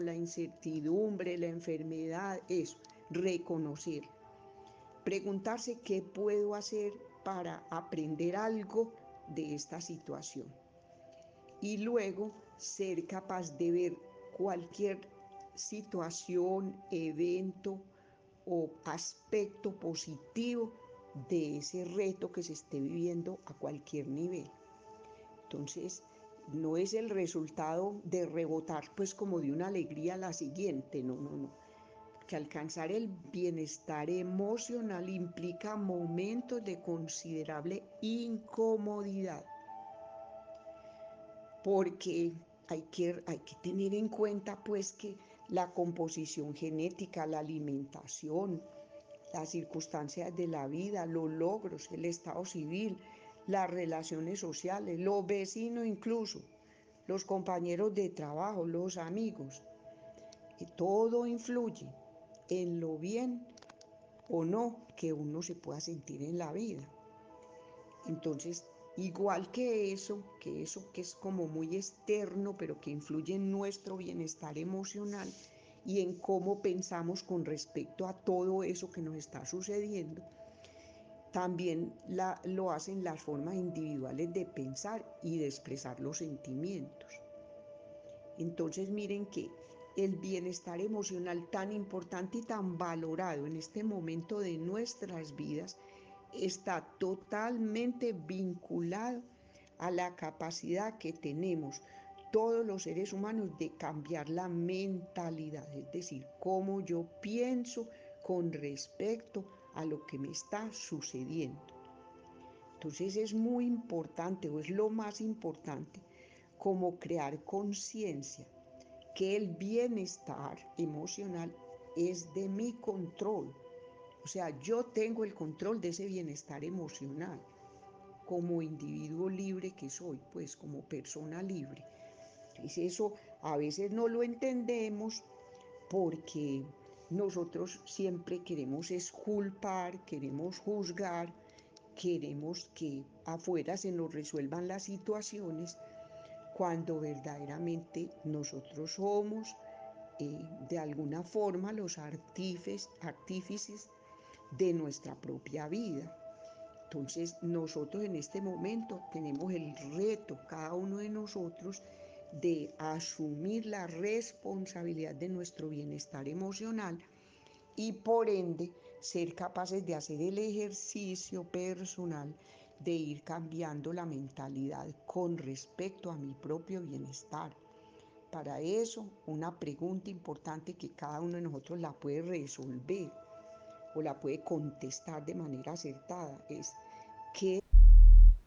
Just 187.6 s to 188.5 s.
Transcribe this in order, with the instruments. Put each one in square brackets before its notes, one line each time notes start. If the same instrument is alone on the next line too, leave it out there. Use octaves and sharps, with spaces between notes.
[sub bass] D#1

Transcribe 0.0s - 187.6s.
la incertidumbre, la enfermedad, eso, reconocer. Preguntarse qué puedo hacer para aprender algo de esta situación. Y luego ser capaz de ver cualquier situación, evento o aspecto positivo de ese reto que se esté viviendo a cualquier nivel. Entonces, no es el resultado de rebotar pues como de una alegría a la siguiente, no, no, no. Que alcanzar el bienestar emocional implica momentos de considerable incomodidad. Porque hay que, hay que tener en cuenta pues que la composición genética, la alimentación, las circunstancias de la vida, los logros, el estado civil, las relaciones sociales, los vecinos incluso, los compañeros de trabajo, los amigos. Y todo influye en lo bien o no que uno se pueda sentir en la vida. Entonces, igual que eso, que eso que es como muy externo, pero que influye en nuestro bienestar emocional y en cómo pensamos con respecto a todo eso que nos está sucediendo, también lo hacen las formas individuales de pensar y de expresar los sentimientos. Entonces miren que el bienestar emocional tan importante y tan valorado en este momento de nuestras vidas está totalmente vinculado a la capacidad que tenemos todos los seres humanos de cambiar la mentalidad, es decir, cómo yo pienso con respecto a lo que me está sucediendo. Entonces es muy importante o es lo más importante como crear conciencia que el bienestar emocional es de mi control. O sea, yo tengo el control de ese bienestar emocional como individuo libre que soy, pues como persona libre. Es eso a veces no lo entendemos porque nosotros siempre queremos esculpar, queremos juzgar, queremos que afuera se nos resuelvan las situaciones cuando verdaderamente nosotros somos eh, de alguna forma los artífices de nuestra propia vida. Entonces nosotros en este momento tenemos el reto, cada uno de nosotros, de asumir la responsabilidad de nuestro bienestar emocional y por ende ser capaces de hacer el ejercicio personal de ir cambiando la mentalidad con respecto a mi propio bienestar. Para eso, una pregunta importante que cada uno de nosotros la puede resolver o la puede contestar de manera acertada es, ¿qué